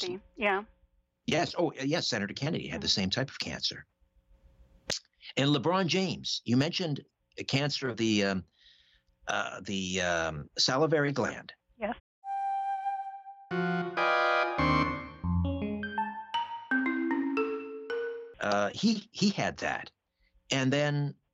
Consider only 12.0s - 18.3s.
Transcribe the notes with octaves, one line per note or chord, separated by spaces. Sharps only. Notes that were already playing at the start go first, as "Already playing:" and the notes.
G5
F3 F#4
F4 B4 D5 D#5 G5 G#5
D#2 C4 D4 C6 C#6
F2
C#4
G#3
G6
A5
A#5
C4
E4
C#4
A4
A#4